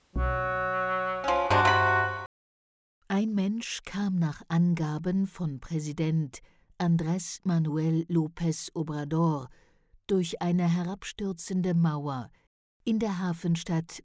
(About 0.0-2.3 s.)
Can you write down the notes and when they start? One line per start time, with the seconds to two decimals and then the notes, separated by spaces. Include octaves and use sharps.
0.16 B1 F#3
1.24 F3 C#4
1.50 G2 C3 G#3 D4 F#4
1.65 C3 B5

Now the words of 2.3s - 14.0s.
Ein Mensch kam nach Angaben von Präsident Andrés Manuel López Obrador durch eine herabstürzende Mauer in der Hafenstadt